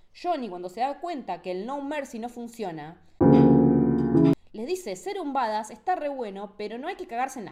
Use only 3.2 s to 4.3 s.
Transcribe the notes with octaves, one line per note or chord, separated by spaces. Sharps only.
D2 C#3 F3 A#3
C#3 E3